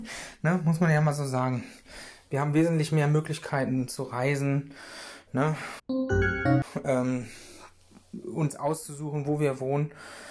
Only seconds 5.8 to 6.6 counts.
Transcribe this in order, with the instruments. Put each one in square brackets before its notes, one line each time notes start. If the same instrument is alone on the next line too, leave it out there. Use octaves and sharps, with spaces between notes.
[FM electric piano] C4
A1 F#2 A2 G4 F#6
F6 F#6 G#6 C#7
C3 C#4 D#4 C#5 F5 A#6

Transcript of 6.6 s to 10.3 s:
ähm, uns auszusuchen, wo wir wohnen.